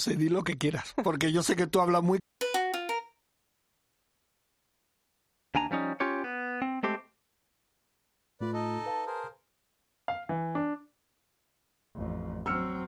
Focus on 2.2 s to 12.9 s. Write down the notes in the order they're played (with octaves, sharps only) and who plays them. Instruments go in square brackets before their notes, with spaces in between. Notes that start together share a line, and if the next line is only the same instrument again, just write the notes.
[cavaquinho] B4
F#4
F4
A#4
[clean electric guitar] D#2 D4 G#5 A#5
F3 G3 C#4 D#4
C#4 F4 G4 C#5
B3
C4
G#3 A3 C4 G4
[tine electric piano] A2 A3 F4 [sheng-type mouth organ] B4 D5
[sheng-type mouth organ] D#4 A4 D#5
[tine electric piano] B4 F5 A5
[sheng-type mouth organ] G#4 A#4 C5
[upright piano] F5
E3
D4
[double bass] A1 F2
[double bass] F#3 C4 [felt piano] E6 F6 C#7